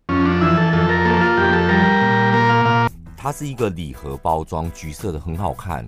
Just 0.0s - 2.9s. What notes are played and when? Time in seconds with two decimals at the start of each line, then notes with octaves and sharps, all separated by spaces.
0.09 F2 C#4
0.25 D4
0.41 E3 E4
0.57 A4
0.73 F2 A4
0.89 A#4
1.05 A#3 A4
1.21 F4
1.37 F2 G4
1.53 A4
1.69 G3 A#4
2.01 A#2
2.33 A#3 A#4
2.49 F5
2.65 A#2 F5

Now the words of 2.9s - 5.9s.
它是一个礼盒包装，橘色的很好看。